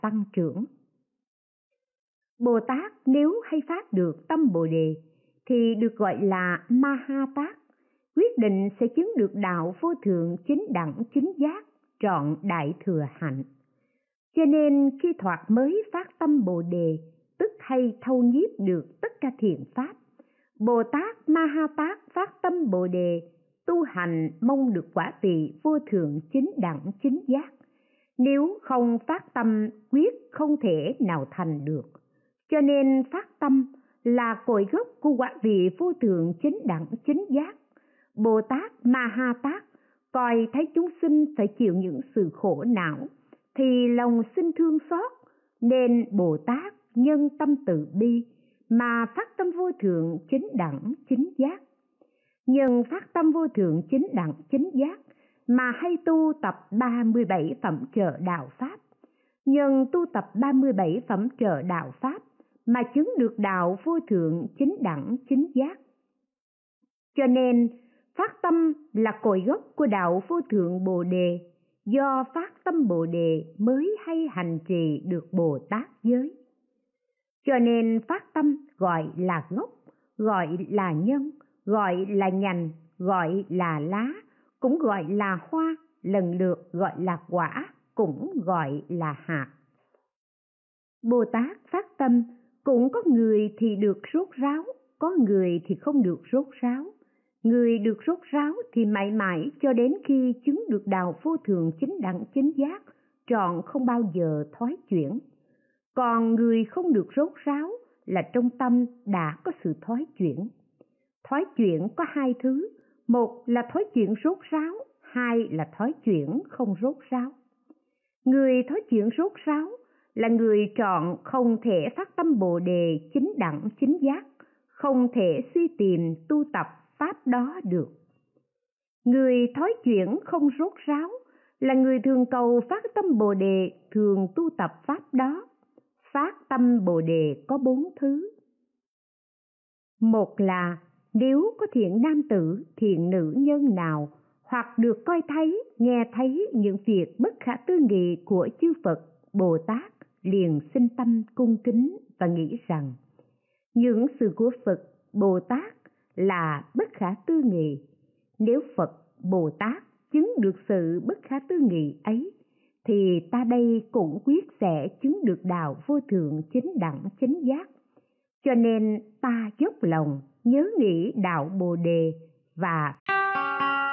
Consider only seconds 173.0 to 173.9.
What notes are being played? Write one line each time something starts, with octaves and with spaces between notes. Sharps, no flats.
G4
C#4
C#4